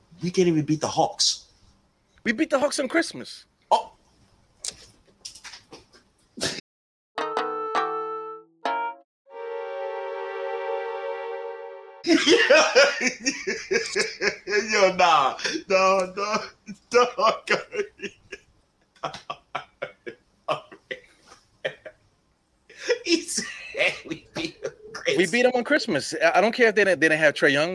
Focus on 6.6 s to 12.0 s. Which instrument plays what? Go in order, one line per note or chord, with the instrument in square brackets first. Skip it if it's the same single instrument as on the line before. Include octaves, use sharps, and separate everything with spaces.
[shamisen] D#3 D#4 [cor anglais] A4
[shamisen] D#3 B3
E3 F#4 G4
[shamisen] C#4 E4 F4 [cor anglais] A#4
[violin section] G4 A4 A#4 C#5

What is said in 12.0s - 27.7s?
Yo, nah, no, no, no. he said we beat them. We beat them on Christmas. I don't care if they didn't, they didn't have Trae Young.